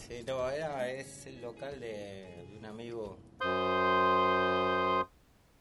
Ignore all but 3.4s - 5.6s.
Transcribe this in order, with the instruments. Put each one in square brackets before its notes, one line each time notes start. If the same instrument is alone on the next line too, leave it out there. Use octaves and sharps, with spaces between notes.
[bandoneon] F#2 C5 C6 D#6 G6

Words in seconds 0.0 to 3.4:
Sí, no, era, es el local de, de un amigo.